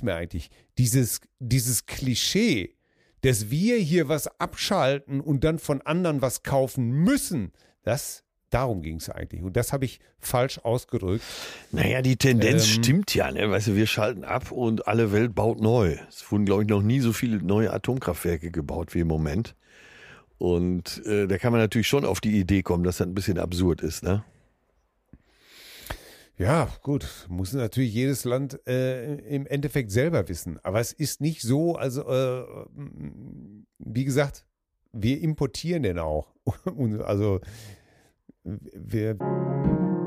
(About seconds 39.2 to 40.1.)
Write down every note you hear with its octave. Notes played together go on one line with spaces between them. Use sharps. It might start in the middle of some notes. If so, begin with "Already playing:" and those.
Already playing: C#3 F3 F#3 G#3
C#3
D#3 F#3
F3